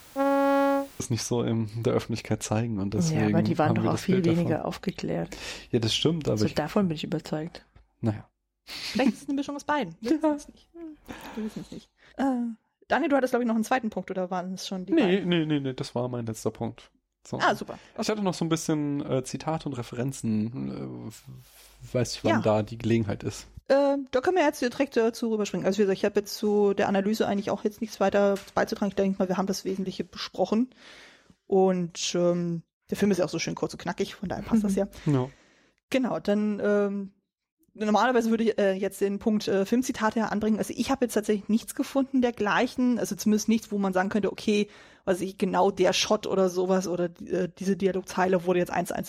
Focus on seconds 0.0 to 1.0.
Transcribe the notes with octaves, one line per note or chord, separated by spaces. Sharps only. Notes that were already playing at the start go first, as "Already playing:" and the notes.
C#4